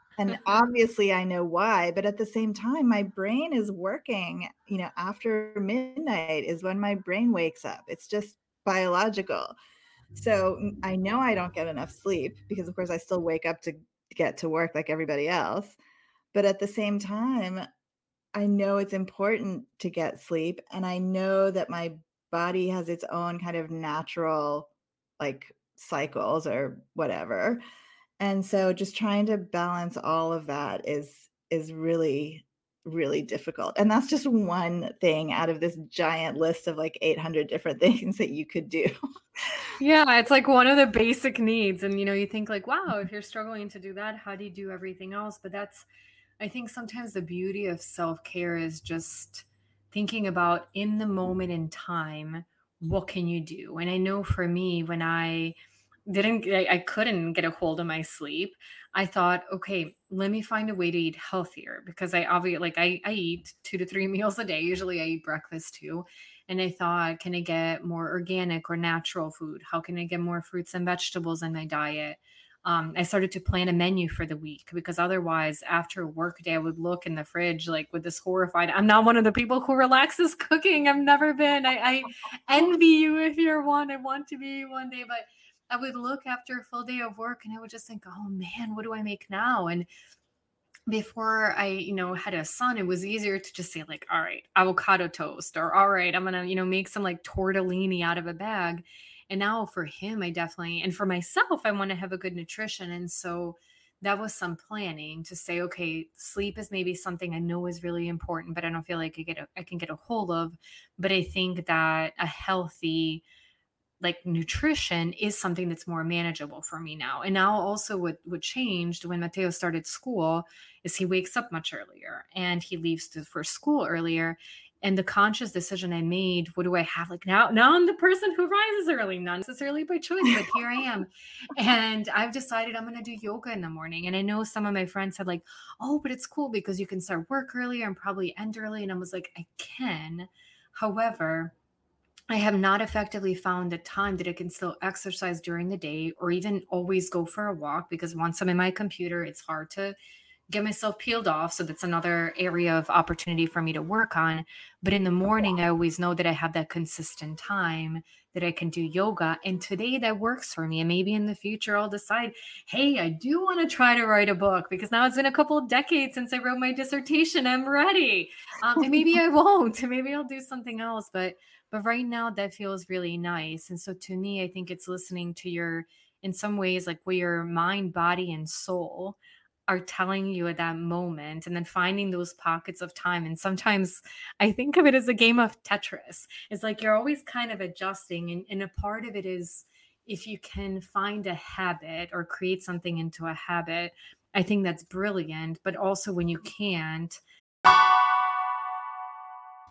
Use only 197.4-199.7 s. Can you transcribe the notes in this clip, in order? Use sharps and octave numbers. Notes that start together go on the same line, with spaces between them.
F#5 A5 B5 C#6 D6 F#6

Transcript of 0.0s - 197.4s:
and obviously i know why but at the same time my brain is working you know after midnight is when my brain wakes up. It's just biological. So i know i don't get enough sleep because of course i still wake up to get to work like everybody else but at the same time i know it's important to get sleep and i know that my body has its own kind of natural like cycles or whatever. And so just trying to balance all of that is is really really difficult. And that's just one thing out of this giant list of like 800 different things that you could do. Yeah it's like one of the basic needs and you know you think like wow mm-hmm. if you're struggling to do that how do you do everything else? But that's i think sometimes the beauty of self-care is just thinking about in the moment in time what can you do? And i know for me when i didn't I, I couldn't get a hold of my sleep i thought okay let me find a way to eat healthier because i obviously like I, I eat two to three meals a day. Usually i eat breakfast too. And i thought can i get more organic or natural food? How can i get more fruits and vegetables in my diet um, I started to plan a menu for the week because otherwise, after work day, I would look in the fridge like with this horrified. I'm not one of the people who relaxes cooking. I've never been. I, I envy you if you're one. I want to be one day, but I would look after a full day of work and I would just think, oh man, what do I make now? And before I, you know, had a son, it was easier to just say, like, all right, avocado toast, or all right, I'm gonna, you know, make some like tortellini out of a bag. And now for him, I definitely, and for myself, I want to have a good nutrition. And so that was some planning to say, okay, sleep is maybe something I know is really important, but I don't feel like I get a, I can get a hold of. But I think that a healthy, like nutrition is something that's more manageable for me now. And now also what what changed when Mateo started school is he wakes up much earlier and he leaves to, for school earlier. And the conscious decision I made, what do I have? Like now, now I'm the person who rises early, not necessarily by choice, but here I am. And I've decided I'm gonna do yoga in the morning. And I know some of my friends said, like, oh, but it's cool because you can start work earlier and probably end early. And I was like, I can. However, I have not effectively found the time that I can still exercise during the day or even always go for a walk because once I'm in my computer, it's hard to get myself peeled off. So that's another area of opportunity for me to work on. But in the morning, I always know that I have that consistent time that I can do yoga. And today that works for me. And maybe in the future, I'll decide, hey, I do want to try to write a book because now it's been a couple of decades since I wrote my dissertation. I'm ready. Um, and maybe I won't. Maybe I'll do something else. But but right now, that feels really nice. And so to me, I think it's listening to your, in some ways, like where your mind, body, and soul are telling you at that moment and then finding those pockets of time. And sometimes i think of it as a game of tetris. It's like you're always kind of adjusting and, and a part of it is if you can find a habit or create something into a habit i think that's brilliant. But also when you can't